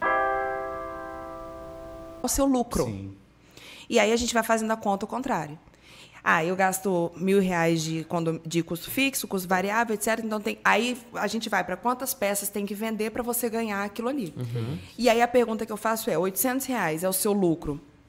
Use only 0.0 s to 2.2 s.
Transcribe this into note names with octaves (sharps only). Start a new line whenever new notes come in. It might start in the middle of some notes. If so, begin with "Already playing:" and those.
E4 G4 C5